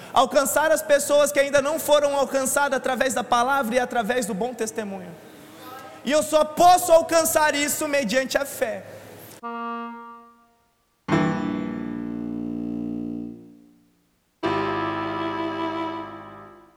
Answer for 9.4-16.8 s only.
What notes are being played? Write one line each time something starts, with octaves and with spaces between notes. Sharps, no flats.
A#3
A#1 G2 E3
G#1 E4 F4 G4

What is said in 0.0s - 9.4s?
Alcançar as pessoas que ainda não foram alcançadas através da palavra e através do bom testemunho. E eu só posso alcançar isso mediante a fé.